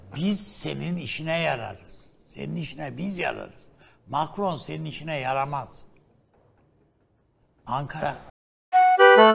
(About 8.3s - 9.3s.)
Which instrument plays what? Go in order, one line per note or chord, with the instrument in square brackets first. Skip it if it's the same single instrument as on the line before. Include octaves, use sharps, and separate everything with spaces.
[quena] F#5
[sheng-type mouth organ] G4 F#6 [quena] B4
[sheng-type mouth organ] A3 A4 F#6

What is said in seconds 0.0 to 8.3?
biz senin işine yararız. Senin işine biz yararız. Macron senin işine yaramaz. Ankara